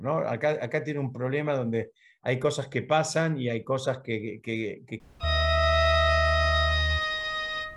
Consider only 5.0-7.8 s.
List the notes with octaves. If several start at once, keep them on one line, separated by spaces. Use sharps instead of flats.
D#2 D#5 E5 D#6